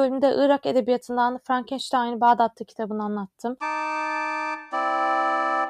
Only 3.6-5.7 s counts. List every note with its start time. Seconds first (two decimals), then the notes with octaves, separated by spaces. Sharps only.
3.61 D#4 A5 D6
4.72 C4 E4 D5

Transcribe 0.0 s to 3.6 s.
bölümde Irak edebiyatından Frankenstein Bağdat Battı kitabını anlattım.